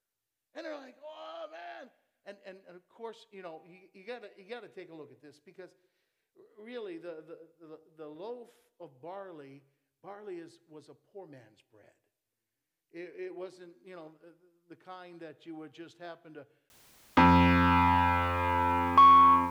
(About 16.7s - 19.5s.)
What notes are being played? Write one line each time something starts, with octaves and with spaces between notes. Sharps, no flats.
F2
C#6